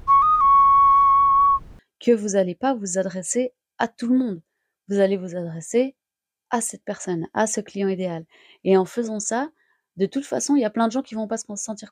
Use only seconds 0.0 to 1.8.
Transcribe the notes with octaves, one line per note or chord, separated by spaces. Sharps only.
C#6
D#6
D#6
C#6